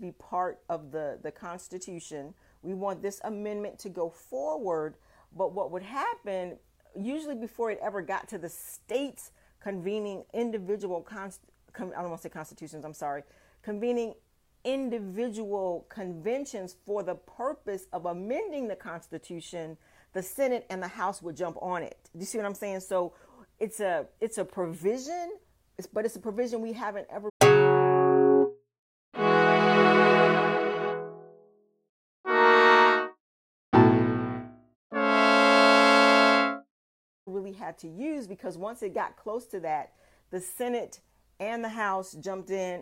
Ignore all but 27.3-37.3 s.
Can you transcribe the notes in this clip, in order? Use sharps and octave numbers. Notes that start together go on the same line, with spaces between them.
C#3 F#3
E3 G#3 F#4
A3 A#3 D#4 F#4 A#4
B1 A2 F#4 A5
A3 C#4 C5 C#5 E5 F5